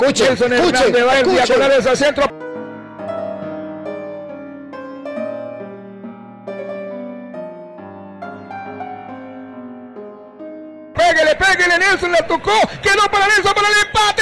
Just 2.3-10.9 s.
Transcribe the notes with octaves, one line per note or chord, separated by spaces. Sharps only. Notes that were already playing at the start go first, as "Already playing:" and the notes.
Already playing: D#3 A#4
B4
A1
G2 D#5
E5
D#5
D#3
G#3 D5
C#4
C#4 C5
D5
A#2 D#5
G3
A#2
G3 D5
C#5
D5
B3
F3 D#5
G2
G#1 F5
G5
G#1
F#5
C4
B2
G#3
D#4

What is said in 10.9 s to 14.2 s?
Pégale, pégale. Nelson le tocó. Quedó para Nelson para el empate.